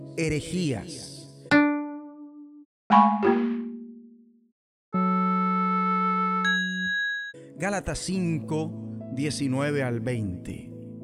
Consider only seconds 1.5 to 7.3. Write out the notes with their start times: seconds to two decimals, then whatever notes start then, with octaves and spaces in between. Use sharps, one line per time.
1.51 D4
2.90 G#3 A3 F5 G#5 B5 C#6
3.23 A#3 F4 G4
4.94 F#3 A4
6.45 G#6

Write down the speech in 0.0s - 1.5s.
herejías.